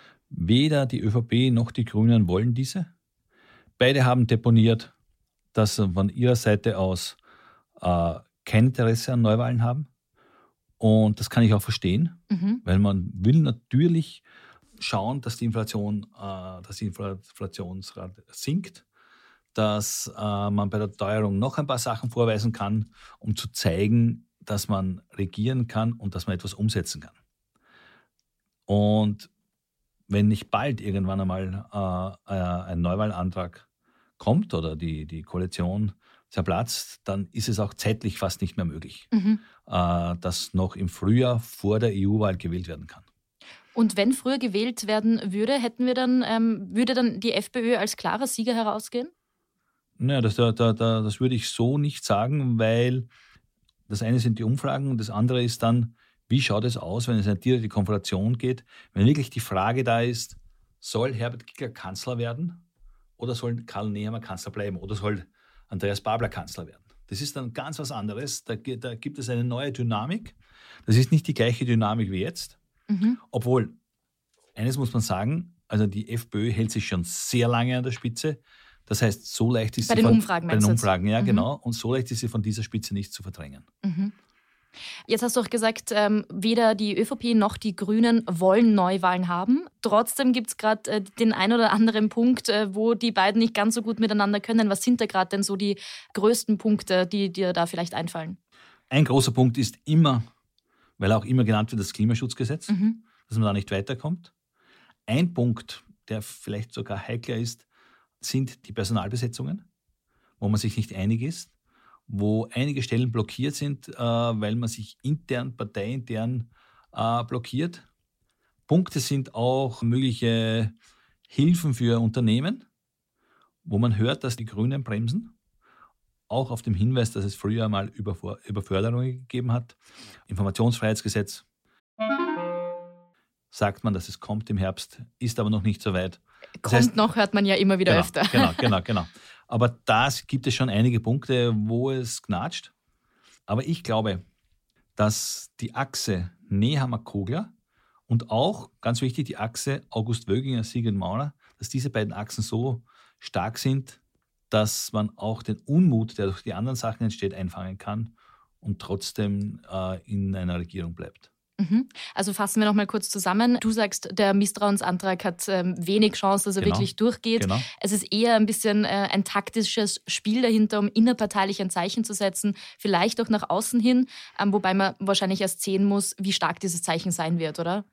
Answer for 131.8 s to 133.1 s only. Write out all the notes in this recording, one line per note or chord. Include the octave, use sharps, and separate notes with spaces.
A3
C#4
F4
D#4
F3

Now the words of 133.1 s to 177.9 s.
sagt man, dass es kommt im Herbst, ist aber noch nicht so weit. Das kommt heißt, noch, hört man ja immer wieder genau, öfter. Genau, genau, genau. Aber da gibt es schon einige Punkte, wo es knatscht. Aber ich glaube, dass die Achse Nehammer-Kogler und auch, ganz wichtig, die Achse August Wöginger, Sigrid Maurer, dass diese beiden Achsen so stark sind, dass man auch den Unmut, der durch die anderen Sachen entsteht, einfangen kann und trotzdem äh, in einer Regierung bleibt. Mhm. Also fassen wir noch mal kurz zusammen. Du sagst, der Misstrauensantrag hat ähm, wenig Chance, dass er genau. wirklich durchgeht. Genau. Es ist eher ein bisschen äh, ein taktisches Spiel dahinter, um innerparteilich ein Zeichen zu setzen, vielleicht auch nach außen hin, ähm, wobei man wahrscheinlich erst sehen muss, wie stark dieses Zeichen sein wird, oder?